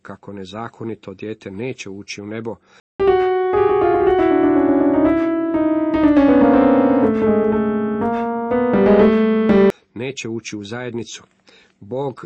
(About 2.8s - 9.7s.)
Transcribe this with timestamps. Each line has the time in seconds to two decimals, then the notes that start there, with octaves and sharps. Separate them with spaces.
3.00 G4
3.07 F#4
3.53 G#4
3.57 G4
3.69 F#4
3.81 F4
3.94 F4
4.00 G4
4.07 F#4
4.19 E4
4.31 D4
4.43 D4
4.55 C#4
4.68 C#4
4.80 D4
4.94 D#4
5.05 E4
5.54 D#4
5.94 D#4
6.03 D4
6.17 C#4
6.28 B3
6.41 A#3
6.53 C4
7.02 A3
7.22 A3
7.27 G#3
7.44 G#3
7.52 A3
8.01 A#3
8.51 B3
8.73 G3
8.86 G#3
8.99 A3
9.49 G3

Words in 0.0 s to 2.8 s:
kako nezakonito dijete neće ući u nebo,